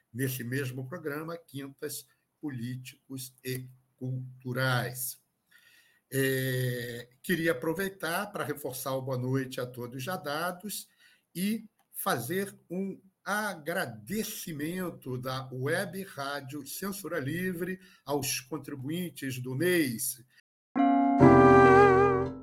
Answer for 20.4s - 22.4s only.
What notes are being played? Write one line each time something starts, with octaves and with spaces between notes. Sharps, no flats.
B3 C#4 F5
F1 E2 E4 G4
A#4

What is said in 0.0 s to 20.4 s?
nesse mesmo programa, Quintas Políticos e Culturais. É, queria aproveitar para reforçar o boa noite a todos já dados e fazer um agradecimento da Web Rádio Censura Livre aos contribuintes do mês,